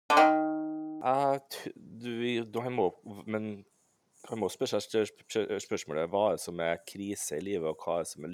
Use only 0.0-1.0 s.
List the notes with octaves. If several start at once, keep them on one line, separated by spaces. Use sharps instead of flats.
D3
D#3